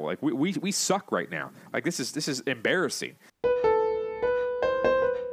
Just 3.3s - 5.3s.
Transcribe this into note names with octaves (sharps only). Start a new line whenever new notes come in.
B4
A4
B4
C5
C5
B4